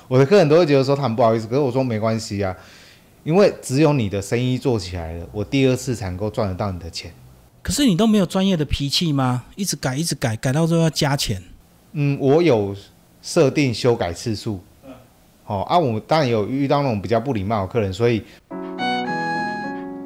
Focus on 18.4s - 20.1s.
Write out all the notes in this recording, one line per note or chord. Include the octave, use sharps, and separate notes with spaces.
F#3 C#4 E4
B2 F#3 B3 F#5
E3 G#3 B3 G#5
C#2 B2 G#3
F#3 C#4 F#4